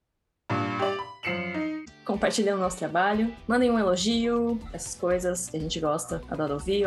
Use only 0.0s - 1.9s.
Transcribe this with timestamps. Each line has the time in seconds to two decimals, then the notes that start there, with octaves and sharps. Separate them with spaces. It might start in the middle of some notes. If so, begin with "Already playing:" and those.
0.50 G2 A#2 D4
0.79 G4 D5
0.99 B5
1.23 F#2 F3 C7 C#7 E7 F#7
1.54 D#4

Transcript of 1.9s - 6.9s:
compartilhando nosso trabalho. Mandem um elogio, essas coisas que a gente gosta, adora ouvir.